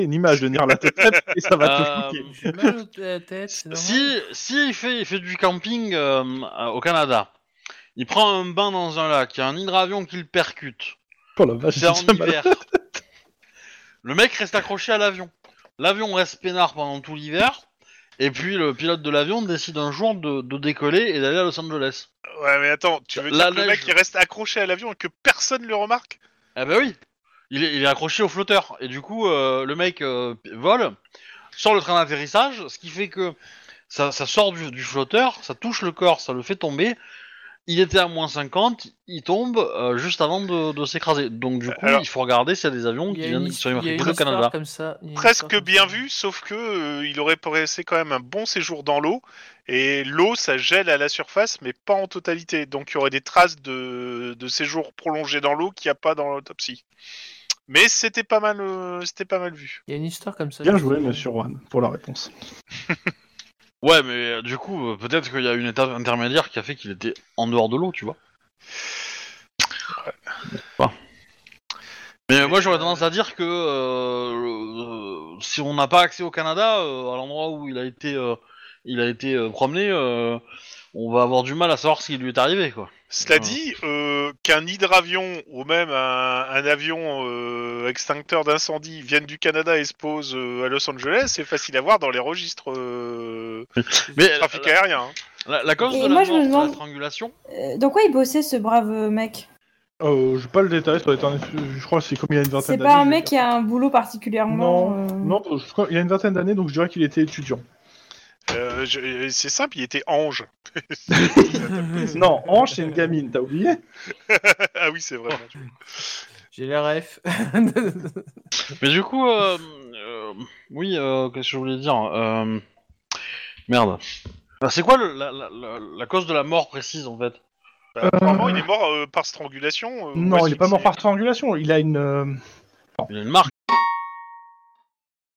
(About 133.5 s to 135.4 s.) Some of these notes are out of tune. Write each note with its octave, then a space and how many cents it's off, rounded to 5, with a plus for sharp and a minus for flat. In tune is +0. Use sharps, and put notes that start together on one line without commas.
A#5 +0 C#6 +0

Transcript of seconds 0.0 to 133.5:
une image de Nyarlathotep et ça va te Euh, mal au- à la tête, c'est normal. Si, si il fait, il fait du camping euh, au Canada, il prend un bain dans un lac, il y a un hydravion qui le percute. Oh la vache, C'est en hiver. Le mec reste accroché à l'avion. L'avion reste peinard pendant tout l'hiver. Et puis le pilote de l'avion décide un jour de, de décoller et d'aller à Los Angeles. Ouais, mais attends, tu veux dire que le mec neige. il reste accroché à l'avion et que personne le remarque? Ah bah oui il est, il est accroché au flotteur. Et du coup, euh, le mec euh, vole, sort le train d'atterrissage, ce qui fait que ça, ça sort du, du flotteur, ça touche le corps, ça le fait tomber. Il était à moins 50, il tombe euh, juste avant de, de s'écraser. Donc du coup, Alors- il faut regarder s'il y a des avions qui viennent au histoire Canada. comme ça. Presque bien ça. vu, sauf que euh, il aurait passé quand même un bon séjour dans l'eau. Et l'eau, ça gèle à la surface, mais pas en totalité. Donc il y aurait des traces de, de séjour prolongé dans l'eau qu'il n'y a pas dans l'autopsie. Mais c'était pas mal, euh, c'était pas mal vu. Il y a une histoire comme ça. Bien joué, monsieur Juan, pour la réponse. Ouais, mais euh, du coup, euh, peut-être qu'il y a une étape intermédiaire qui a fait qu'il était en dehors de l'eau, tu vois. Pas. Mais euh, moi, j'aurais tendance à dire que euh, si on n'a pas accès au Canada, euh, à l'endroit où il a été, euh, il a été euh, promené, euh, on va avoir du mal à savoir ce qui lui est arrivé, quoi. Cela Ouais. dit, euh, qu'un hydravion ou même un, un avion euh, extincteur d'incendie vienne du Canada et se pose euh, à Los Angeles, c'est facile à voir dans les registres euh, Mais trafic la, aérien. hein. la- la cause Et de moi, la je mort, me c'est la demande- strangulation. Euh, dans quoi il bossait ce brave mec? Euh, j'ai pas le détail, ça doit être un... je crois que c'est comme il y a une vingtaine C'est d'années. pas un je vais mec qui a un boulot particulièrement. Non, euh, non, je crois- il y a une vingtaine d'années, donc je dirais qu'il était étudiant. Euh, je- c'est simple, il était ange. non, Ange, c'est une gamine, t'as oublié ah oui, c'est vrai. J'ai la ref. Mais du coup, euh, euh, oui, euh, qu'est-ce que je voulais dire euh, Merde. Bah, c'est quoi le- la, la- la- la cause de la mort précise en fait? Bah, apparemment, il est mort euh, par strangulation. euh, Non, il est pas mort par strangulation, il a une... euh, Il a une marque.